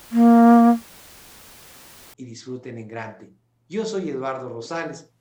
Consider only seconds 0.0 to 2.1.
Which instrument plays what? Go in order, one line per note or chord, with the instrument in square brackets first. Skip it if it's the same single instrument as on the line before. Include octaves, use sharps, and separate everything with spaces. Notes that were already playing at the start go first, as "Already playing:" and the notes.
[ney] A#3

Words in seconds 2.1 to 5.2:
y disfruten en grande. Yo soy Eduardo Rosales